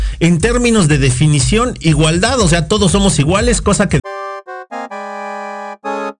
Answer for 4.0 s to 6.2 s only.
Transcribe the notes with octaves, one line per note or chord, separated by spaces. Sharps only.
G4 D5 C6
F#4 C5
A#3 C4 D#5 F5 G#5
G#3 D5 G5 G#5 B5
G#3 C#4 G#4 A4 C#5 D#6